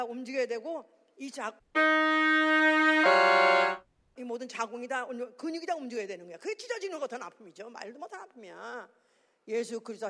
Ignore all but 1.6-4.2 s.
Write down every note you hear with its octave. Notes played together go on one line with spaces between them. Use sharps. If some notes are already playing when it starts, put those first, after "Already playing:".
D#4
F#3 G3 F4 C#5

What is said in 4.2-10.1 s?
이 모든 자궁이 다 근육이 다 움직여야 되는 거야. 그게 찢어지는 것은 아픔이죠. 말도 못한 아픔이야. 예수 그리스도